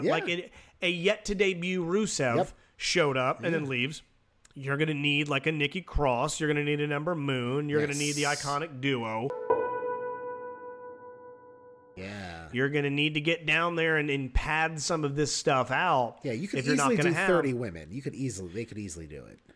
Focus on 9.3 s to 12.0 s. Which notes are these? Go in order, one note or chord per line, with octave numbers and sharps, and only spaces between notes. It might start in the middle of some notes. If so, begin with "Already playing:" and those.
Already playing: A4 B4
B4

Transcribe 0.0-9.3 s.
Yeah. Like a, a yet to debut Rusev Yep. showed up and then leaves. You're going to need like a Nikki Cross. You're going to need an Ember Moon. You're going to need the iconic duo.